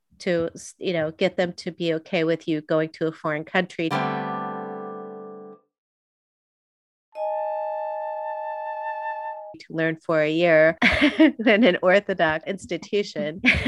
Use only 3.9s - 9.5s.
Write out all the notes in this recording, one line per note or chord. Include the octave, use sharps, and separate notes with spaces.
D3 G3 A3 B3 C4
D#5 G#5 A5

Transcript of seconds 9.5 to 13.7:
to learn for a year than an orthodox institution.